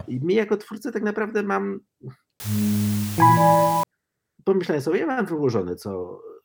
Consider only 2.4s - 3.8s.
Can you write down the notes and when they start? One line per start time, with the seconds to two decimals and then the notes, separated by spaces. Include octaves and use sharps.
2.43 G#2
3.18 A#2 E3 G#5 B5
3.37 D5